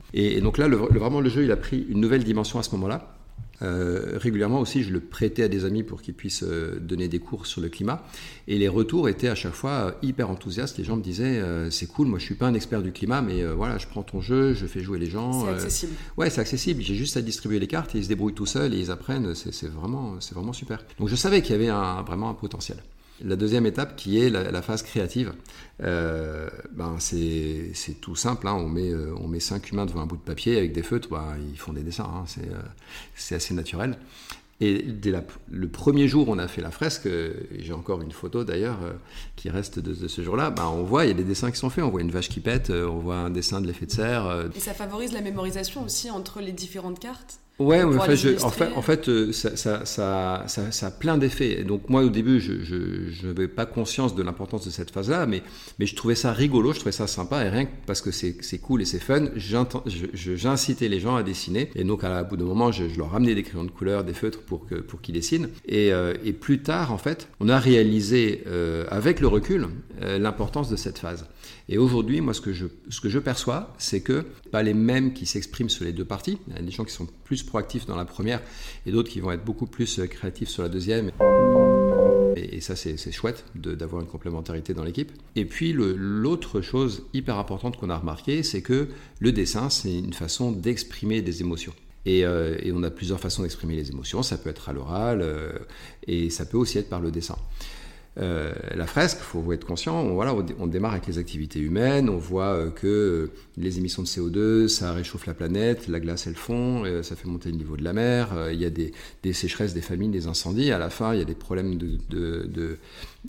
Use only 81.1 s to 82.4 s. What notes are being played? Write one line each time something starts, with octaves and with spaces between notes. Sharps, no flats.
G3 C5
B2
G3 C5
G3
G3 B4
C5
G3 B4